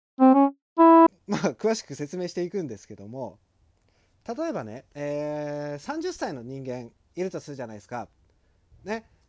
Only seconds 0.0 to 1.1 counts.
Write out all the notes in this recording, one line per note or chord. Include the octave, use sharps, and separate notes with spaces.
C4
C#4
E4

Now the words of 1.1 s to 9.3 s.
まあ詳しく説明していくんですけども 例えばね、えー、30歳の人間いるとするじゃないですか。ね